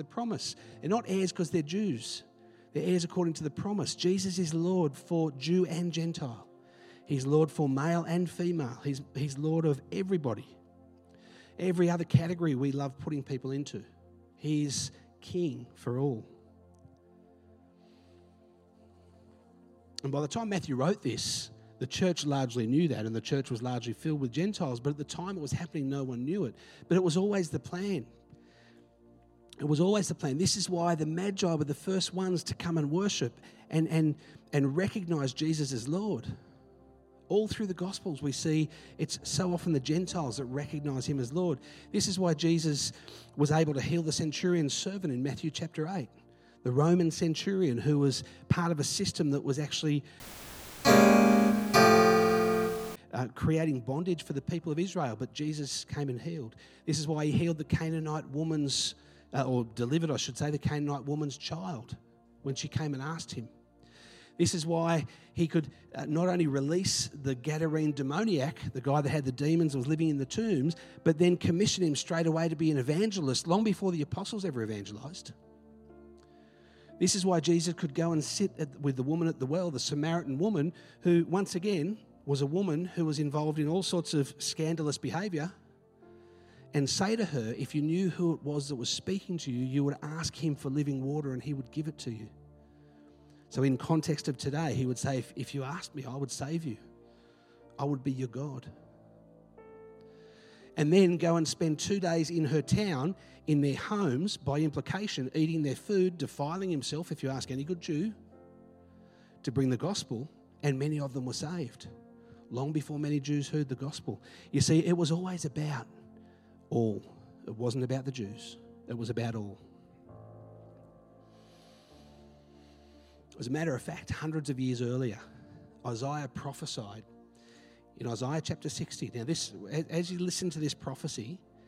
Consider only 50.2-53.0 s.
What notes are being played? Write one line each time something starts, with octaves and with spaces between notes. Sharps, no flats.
G3 G#3 A#3 C#4
A2 F3 G4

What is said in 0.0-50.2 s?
promise. They're not heirs because they're Jews, they're heirs according to the promise. Jesus is Lord for Jew and Gentile, He's Lord for male and female, He's, he's Lord of everybody every other category we love putting people into. He's king for all. And by the time Matthew wrote this, the church largely knew that, and the church was largely filled with Gentiles. But at the time it was happening, no one knew it. But it was always the plan. It was always the plan. This is why the Magi were the first ones to come and worship and, and, and recognize Jesus as Lord. All through the Gospels, we see it's so often the Gentiles that recognize him as Lord. This is why Jesus was able to heal the centurion's servant in Matthew chapter 8. The Roman centurion who was part of a system that was actually